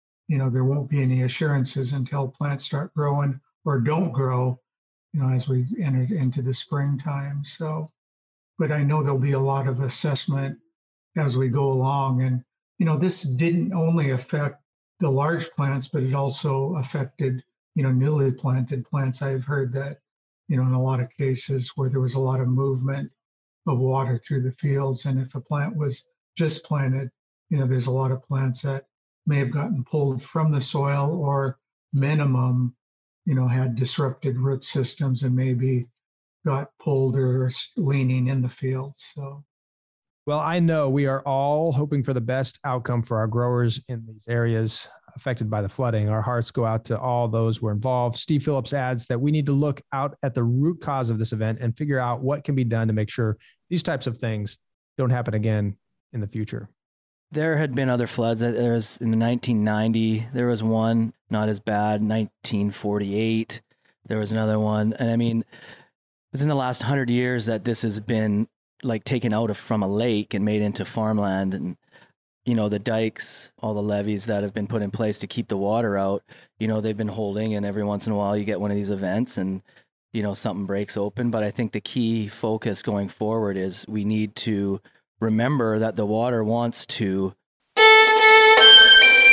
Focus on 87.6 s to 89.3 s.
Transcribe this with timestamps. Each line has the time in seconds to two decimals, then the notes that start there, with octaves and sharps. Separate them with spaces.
87.78 A4
88.19 A4
88.60 G6
89.02 D7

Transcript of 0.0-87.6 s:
you know there won't be any assurances until plants start growing or don't grow, you know, as we enter into the springtime. So, but I know there'll be a lot of assessment as we go along. And, you know, this didn't only affect the large plants, but it also affected, you know, newly planted plants. I've heard that, you know, in a lot of cases where there was a lot of movement of water through the fields. And if a plant was just planted, you know, there's a lot of plants that may have gotten pulled from the soil or minimum you know, had disrupted root systems and maybe got pulled or leaning in the field. So, well, I know we are all hoping for the best outcome for our growers in these areas affected by the flooding. Our hearts go out to all those who are involved. Steve Phillips adds that we need to look out at the root cause of this event and figure out what can be done to make sure these types of things don't happen again in the future. There had been other floods. There was in the 1990. There was one not as bad. 1948. There was another one, and I mean, within the last hundred years, that this has been like taken out of from a lake and made into farmland, and you know the dikes, all the levees that have been put in place to keep the water out. You know they've been holding, and every once in a while you get one of these events, and you know something breaks open. But I think the key focus going forward is we need to remember that the water wants to